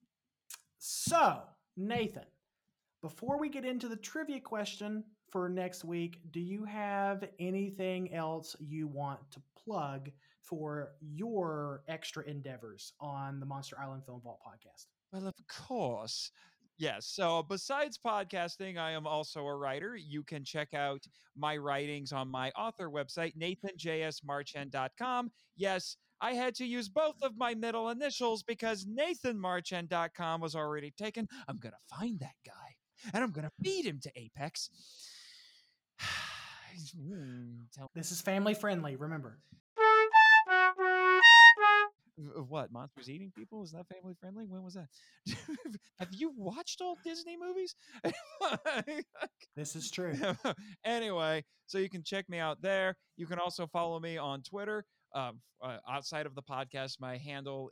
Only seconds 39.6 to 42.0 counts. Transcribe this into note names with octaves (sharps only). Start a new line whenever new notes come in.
A4
A5
F#4
F#4
A#5
G#4